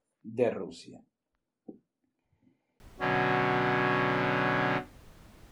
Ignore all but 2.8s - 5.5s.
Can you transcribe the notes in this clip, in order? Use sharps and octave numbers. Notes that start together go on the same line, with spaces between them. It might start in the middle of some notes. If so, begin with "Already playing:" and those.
B2 D3 F#3 C#4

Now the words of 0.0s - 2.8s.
de Rusia.